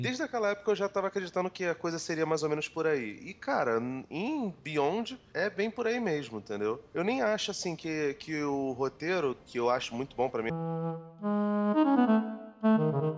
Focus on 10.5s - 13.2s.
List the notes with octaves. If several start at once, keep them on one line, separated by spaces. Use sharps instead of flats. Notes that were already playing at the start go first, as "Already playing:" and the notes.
Already playing: E3
G#3
D#4
C#4
B3
A3
A3
D#3
C#3
D#3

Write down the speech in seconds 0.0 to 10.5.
desde aquela época eu já tava acreditando que a coisa seria mais ou menos por aí. E, cara, em Beyond é bem por aí mesmo, entendeu? Eu nem acho, assim, que, que o roteiro, que eu acho muito bom, para mim